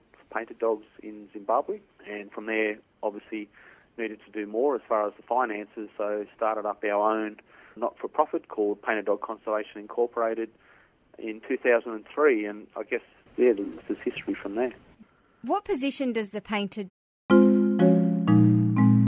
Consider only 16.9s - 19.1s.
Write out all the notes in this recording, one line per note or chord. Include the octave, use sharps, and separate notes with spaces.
G#3 C4 F4 C5
F3 G#3 C#4 F#4 C#5
A#2 F3 G#3 D#4
A#2 G#3 C4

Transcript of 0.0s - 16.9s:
for painted dogs in Zimbabwe. And from there, obviously, needed to do more as far as the finances, so started up our own not-for-profit called Painted Dog Conservation Incorporated in 2003, and I guess yeah, this is history from there. What position does the painted